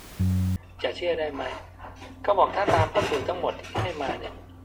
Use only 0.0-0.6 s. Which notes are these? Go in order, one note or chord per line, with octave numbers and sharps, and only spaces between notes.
F#2 F#3